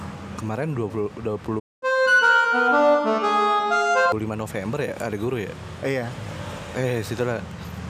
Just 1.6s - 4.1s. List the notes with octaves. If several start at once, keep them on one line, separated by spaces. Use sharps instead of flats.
C5
F#6
A#4
B3
D4
A3
G#4
F5
C5